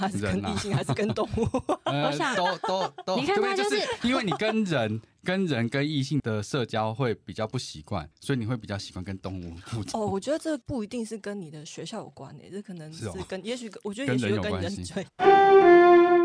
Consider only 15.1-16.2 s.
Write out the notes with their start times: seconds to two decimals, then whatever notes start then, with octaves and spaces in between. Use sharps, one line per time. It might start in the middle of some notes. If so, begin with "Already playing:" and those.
15.21 G4
15.65 F4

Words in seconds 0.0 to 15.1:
还是跟异性？还是跟动物？都都都，你看他就是因为你跟人。跟人跟异性的社交会比较不习惯，所以你会比较喜欢跟动物互动。哦，我觉得这不一定是跟你的学校有关诶，这可能是跟，是哦、也许我觉得也许跟人对。